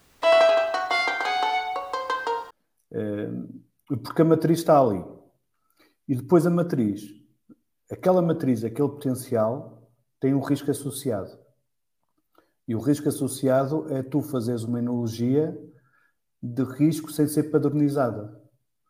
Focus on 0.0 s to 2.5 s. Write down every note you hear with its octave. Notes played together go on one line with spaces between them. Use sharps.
E4 E5
F#4
G4
G#4
G4
F#4
F#4 F5
G4
G4
G#4 F#5
A4
C#5
C5
C5
A#4